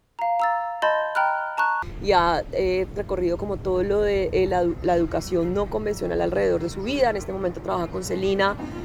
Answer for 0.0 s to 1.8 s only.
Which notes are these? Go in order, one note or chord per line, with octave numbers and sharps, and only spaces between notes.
F5 A#5
A#5 E6 A6
D#5 A5 B5 C6 G6 A6
G5 A#5 B5 F6 F#6
A5 A#5 C#6 F#6